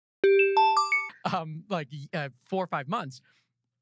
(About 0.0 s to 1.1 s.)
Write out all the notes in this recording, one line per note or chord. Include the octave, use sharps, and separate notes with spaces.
G4
E7
A5
D6
C#7